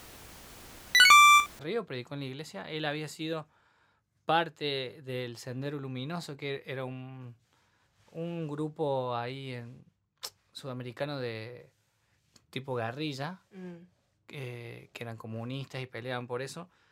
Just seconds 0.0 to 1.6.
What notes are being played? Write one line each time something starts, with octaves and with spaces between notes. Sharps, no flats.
B6
F#6
C#7
D6